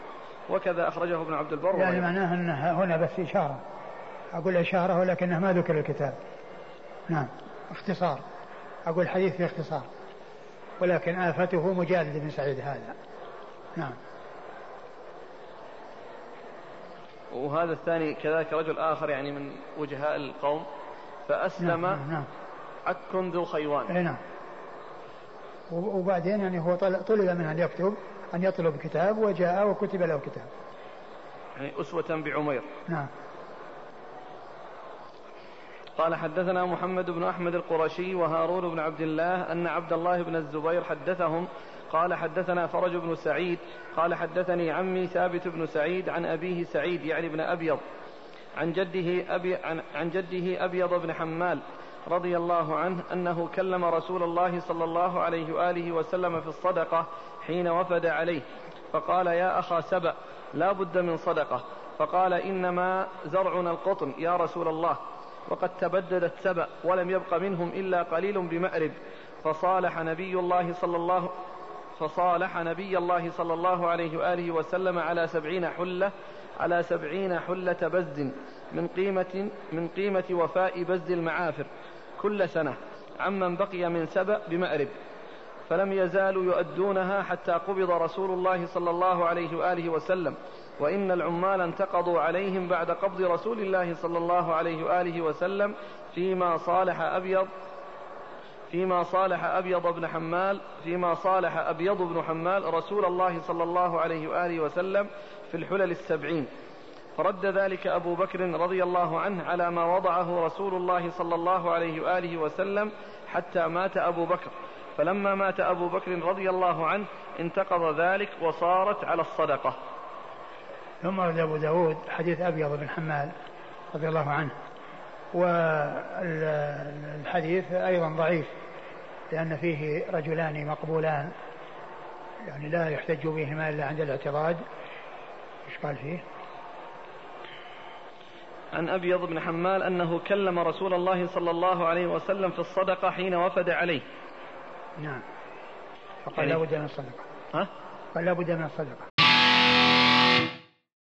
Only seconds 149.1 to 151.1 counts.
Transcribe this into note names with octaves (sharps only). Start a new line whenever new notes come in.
B2 E3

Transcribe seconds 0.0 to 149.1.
وكذا أخرجه ابن عبد البر يعني معناه أن هنا بس إشارة. أقول إشارة ولكنه ما ذكر الكتاب. نعم اختصار. أقول الحديث في اختصار. ولكن آفته مجالد بن سعيد هذا. نعم. وهذا الثاني كذلك رجل آخر يعني من وجهاء القوم فأسلم نعم, نعم. عك ذو خيوان. اي نعم. وبعدين يعني هو طلب منه أن يكتب أن يطلب كتاب وجاء وكتب له كتاب. يعني أسوة بعمير. نعم. قال حدثنا محمد بن أحمد القرشي وهارون بن عبد الله أن عبد الله بن الزبير حدثهم قال حدثنا فرج بن سعيد قال حدثني عمي ثابت بن سعيد عن أبيه سعيد يعني بن أبيض عن جده أبي عن, عن جده أبيض بن حمال رضي الله عنه أنه كلم رسول الله صلى الله عليه وآله وسلم في الصدقة حين وفد عليه فقال يا أخا سبأ لا بد من صدقة. فقال إنما زرعنا القطن يا رسول الله وقد تبددت سبأ ولم يبق منهم إلا قليل بمأرب. فصالح نبي الله صلى الله فصالح نبي الله صلى الله عليه وآله وسلم على سبعين حلة على سبعين حلة بزد من قيمة من قيمة وفاء بزد المعافر كل سنة. عمن بقي من سبأ بمأرب. فلم يزالوا يؤدونها حتى قبض رسول الله صلى الله عليه وآله وسلم. وإن العمال انتقضوا عليهم بعد قبض رسول الله صلى الله عليه وآله وسلم فيما صالح أبيض فيما صالح أبيض بن حمال فيما صالح أبيض بن حمال رسول الله صلى الله عليه وآله وسلم في الحلل السبعين. فرد ذلك أبو بكر رضي الله عنه على ما وضعه رسول الله صلى الله عليه وآله وسلم حتى مات أبو بكر. فلما مات أبو بكر رضي الله عنه انتقض ذلك وصارت على الصدقة. ثم أبو داود حديث أبيض بن حمال رضي الله عنه. والحديث أيضا ضعيف لأن فيه رجلان مقبولان يعني لا يحتج بهما إلا عند الاعتراض. إيش قال فيه؟ عن أبيض بن حمال أنه كلم رسول الله صلى الله عليه وسلم في الصدقة حين وفد عليه. نعم. فقال يعني لا بد من الصدقة. ها؟ قال لا بد من الصدقة.